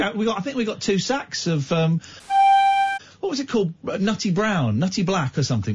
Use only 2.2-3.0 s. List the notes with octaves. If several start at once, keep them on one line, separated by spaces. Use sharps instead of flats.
G5